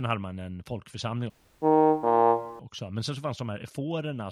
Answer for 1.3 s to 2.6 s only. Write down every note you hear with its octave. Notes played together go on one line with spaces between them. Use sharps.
D#3
A#2